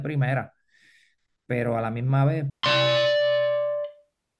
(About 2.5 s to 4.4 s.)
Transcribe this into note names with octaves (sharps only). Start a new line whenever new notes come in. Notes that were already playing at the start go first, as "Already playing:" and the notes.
D5 C6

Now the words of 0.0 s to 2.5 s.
primera, pero a la misma vez,